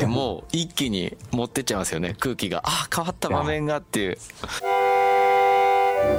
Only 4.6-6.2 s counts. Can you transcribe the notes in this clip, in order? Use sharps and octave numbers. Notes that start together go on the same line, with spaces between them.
G4 B4 F5 F#5
D2 G#2 D5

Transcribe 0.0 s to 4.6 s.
でも、 一気に持ってっちゃいますよね、空気が。ああ、変わった場面がっていう。